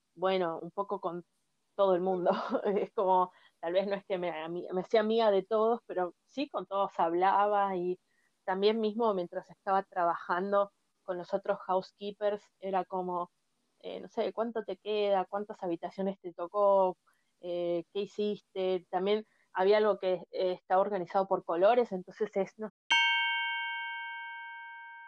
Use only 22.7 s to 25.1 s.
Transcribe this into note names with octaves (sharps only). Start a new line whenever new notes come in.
A#5 G6 C#7 F7 G7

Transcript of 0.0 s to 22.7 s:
bueno, un poco con todo el mundo. es como tal vez no es que me, me hacía amiga de todos, pero sí con todos hablaba y también mismo mientras estaba trabajando con los otros housekeepers era como, eh, no sé, cuánto te queda, cuántas habitaciones te tocó, eh, qué hiciste, también había algo que eh, estaba organizado por colores, entonces es, no